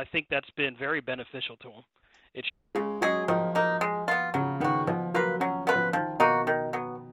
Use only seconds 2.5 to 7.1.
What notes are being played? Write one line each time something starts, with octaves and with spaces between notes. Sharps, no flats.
C#3 G#3
F#3 G#3 C#4 G#4
D#3 F3
A#3 D#4
G#3
B3 F4
C#3 F#3
D#3 B3 F#4
B2 F3
F#3 A#3 F4 B4
F#3 C#4
B3 F4 B4
F3
D#3 F3
B2 A#3 D#4 F#4
D#3
F#3 B3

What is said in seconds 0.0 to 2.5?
I think that's been very beneficial to him. It